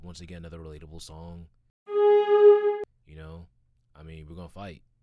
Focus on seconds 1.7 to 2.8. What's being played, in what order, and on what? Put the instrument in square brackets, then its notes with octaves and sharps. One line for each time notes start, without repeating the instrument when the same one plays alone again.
[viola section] G#4